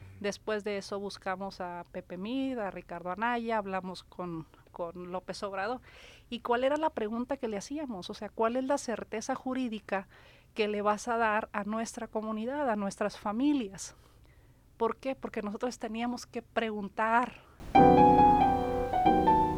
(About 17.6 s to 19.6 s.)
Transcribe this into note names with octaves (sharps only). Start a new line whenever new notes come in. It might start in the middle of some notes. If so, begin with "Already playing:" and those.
F2 D3 F#3 B3 G5
G#5
G#5
G5
F#5
D#2 D#3 F#3 B3 G5
A5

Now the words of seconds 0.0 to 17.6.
Después de eso buscamos a Pepe Mid, a Ricardo Anaya, hablamos con, con López Obrador. ¿Y cuál era la pregunta que le hacíamos? O sea, ¿cuál es la certeza jurídica que le vas a dar a nuestra comunidad, a nuestras familias. ¿Por qué? Porque nosotros teníamos que preguntar